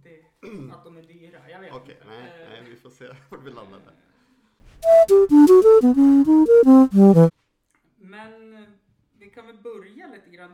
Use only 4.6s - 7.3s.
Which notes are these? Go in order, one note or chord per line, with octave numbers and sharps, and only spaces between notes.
E5
G4
D4
F#4
A4
B3
C#4
D#4
A#4
C4
G3
E3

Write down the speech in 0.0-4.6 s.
Det, att de är dyra. Jag vet okej. inte. Nej, nej, vi får se vart vi landar där.